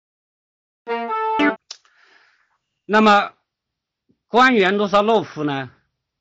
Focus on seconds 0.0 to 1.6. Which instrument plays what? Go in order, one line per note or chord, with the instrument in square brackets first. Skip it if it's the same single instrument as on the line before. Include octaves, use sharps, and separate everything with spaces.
[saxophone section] A#3
A4
[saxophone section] G3 A3 [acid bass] D4